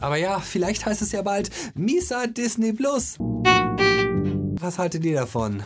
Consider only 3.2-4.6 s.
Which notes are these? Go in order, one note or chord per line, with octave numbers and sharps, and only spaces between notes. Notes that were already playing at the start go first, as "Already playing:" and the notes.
Already playing: B1 A#2 G3 A#3 D#4
B1 A2 F3 A#3 D4 F#4
G4
G1 G2 D3 F#3